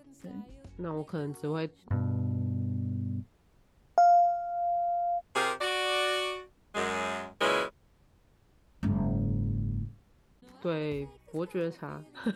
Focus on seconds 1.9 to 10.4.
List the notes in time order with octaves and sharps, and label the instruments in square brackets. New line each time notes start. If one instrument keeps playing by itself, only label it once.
[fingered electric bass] G2 B2
[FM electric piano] F5
[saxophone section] C3 F4 G4 G#4 A#4
F#4 D5
F#2 G#3
A#2 C#3 F#3 G#3 E4 B4
[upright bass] F#1 G#2